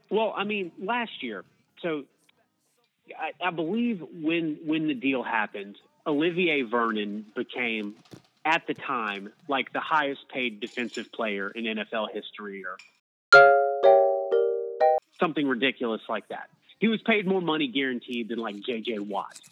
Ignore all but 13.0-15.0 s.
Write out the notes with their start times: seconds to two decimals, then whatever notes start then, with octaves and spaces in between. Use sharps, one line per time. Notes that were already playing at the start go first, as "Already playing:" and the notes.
13.33 G#4 C#5 F5 F6
13.83 G4 A#4 C#5 E5 G5
14.31 G4 A#4 D5
14.80 B4 D#5 G5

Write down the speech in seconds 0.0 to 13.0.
Well, I mean, last year, so I, I believe when when the deal happened, Olivier Vernon became at the time like the highest paid defensive player in NFL history, or